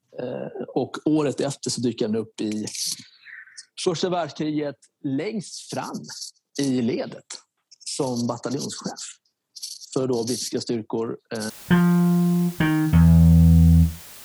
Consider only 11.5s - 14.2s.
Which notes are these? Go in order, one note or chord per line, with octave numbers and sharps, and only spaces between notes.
F3
D#3
E2